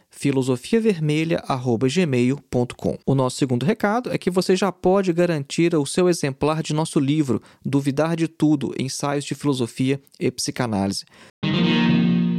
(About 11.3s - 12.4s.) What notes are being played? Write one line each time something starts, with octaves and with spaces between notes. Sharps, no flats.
D#3 G3
F3
A#3
D#3
F3
C3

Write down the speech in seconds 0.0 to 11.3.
filosofiavermelha@gmail.com. O nosso segundo recado é que você já pode garantir o seu exemplar de nosso livro Duvidar de tudo: Ensaios de Filosofia e Psicanálise.